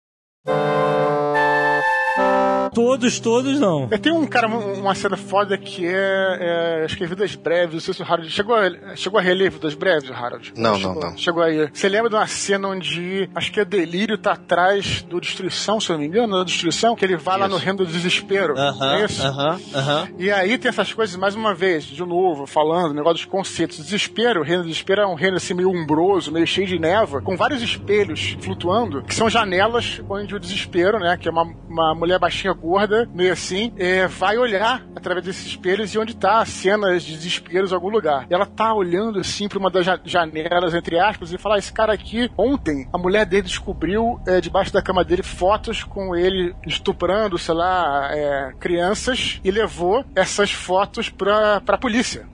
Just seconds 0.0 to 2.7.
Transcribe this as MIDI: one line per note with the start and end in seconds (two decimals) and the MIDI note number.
0.47 1.80 50
0.47 1.23 51
0.47 1.23 56
0.47 1.23 72
1.35 2.58 72
1.35 2.58 80
1.35 2.58 81
2.17 2.67 55
2.17 2.67 60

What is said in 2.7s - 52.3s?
Todos, todos não. É, Tem um cara, um- uma cena foda que é, é acho que é Vidas Breves, não sei se o Harold chegou a, chegou a reler Vidas Breves, Harold? Não, chegou, não, não. Chegou aí. Você lembra de uma cena onde, acho que é Delírio tá atrás do Destruição, se eu não me engano, da Destruição, que ele vai lá no Isso. reino do desespero, não Aham, é isso? aham, aham. E aí tem essas coisas, mais uma vez, de novo, falando, negócio dos conceitos. Desespero, o reino do desespero é um reino assim meio umbroso, meio cheio de névoa, com vários espelhos flutuando, que são janelas onde o desespero, né, que é uma, uma mulher baixinha gorda, meio assim, é, vai olhar através desses espelhos e onde tá cenas de desesperos em algum lugar. Ela tá olhando assim pra uma das ja- janelas, entre aspas, e fala: "Ah, esse cara aqui, ontem, a mulher dele descobriu é, debaixo da cama dele fotos com ele estuprando, sei lá, é, crianças e levou essas fotos pra, pra polícia.